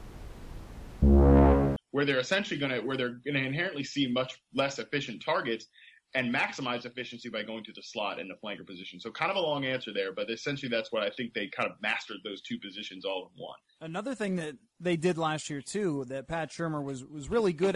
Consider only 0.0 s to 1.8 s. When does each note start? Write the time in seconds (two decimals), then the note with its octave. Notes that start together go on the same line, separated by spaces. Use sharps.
1.02 C#2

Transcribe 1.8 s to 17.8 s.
where they're essentially going to, where they're going to inherently see much less efficient targets and maximize efficiency by going to the slot and the flanker position. So kind of a long answer there, but essentially that's what I think they kind of mastered those two positions all in one. Another thing that they did last year too that Pat Shurmur was was really good